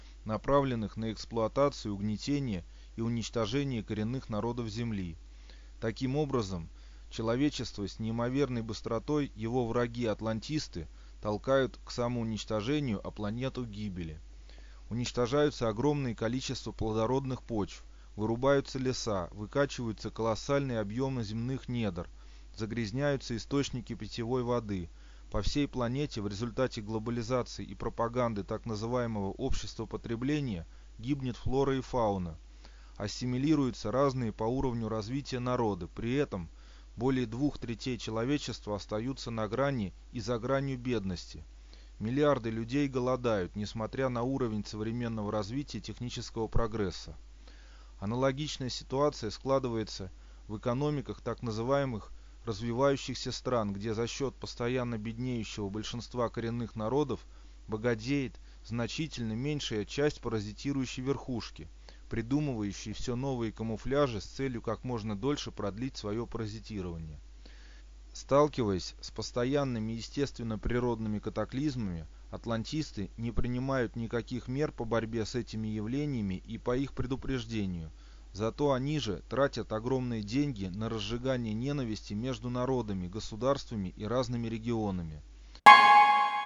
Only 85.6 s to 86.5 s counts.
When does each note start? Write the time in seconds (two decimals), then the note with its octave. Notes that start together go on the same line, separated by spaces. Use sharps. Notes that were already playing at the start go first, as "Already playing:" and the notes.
85.66 G#5 C6 C#6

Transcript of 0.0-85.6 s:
направленных на эксплуатацию, угнетение и уничтожение коренных народов Земли. Таким образом, человечество с неимоверной быстротой, его враги-атлантисты– толкают к самоуничтожению, а планету к гибели. Уничтожаются огромное количество плодородных почв, вырубаются леса, выкачиваются колоссальные объемы земных недр, загрязняются источники питьевой воды. По всей планете в результате глобализации и пропаганды так называемого общества потребления гибнет флора и фауна. Ассимилируются разные по уровню развития народы, при этом– более двух третей человечества остаются на грани и за гранью бедности. Миллиарды людей голодают, несмотря на уровень современного развития технического прогресса. Аналогичная ситуация складывается в экономиках так называемых развивающихся стран, где за счет постоянно беднеющего большинства коренных народов богатеет значительно меньшая часть паразитирующей верхушки– придумывающий все новые камуфляжи с целью как можно дольше продлить свое паразитирование. Сталкиваясь с постоянными естественно-природными катаклизмами, атлантисты не принимают никаких мер по борьбе с этими явлениями и по их предупреждению. Зато они же тратят огромные деньги на разжигание ненависти между народами, государствами и разными регионами.